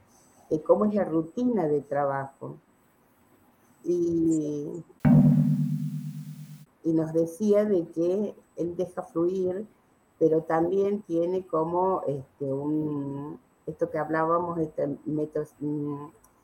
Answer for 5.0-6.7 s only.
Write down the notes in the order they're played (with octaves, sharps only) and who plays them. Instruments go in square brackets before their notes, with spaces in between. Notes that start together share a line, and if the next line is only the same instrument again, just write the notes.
[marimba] D3 D#3 G3 A#3 B3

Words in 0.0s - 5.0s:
¿Cómo es la rutina de trabajo? Y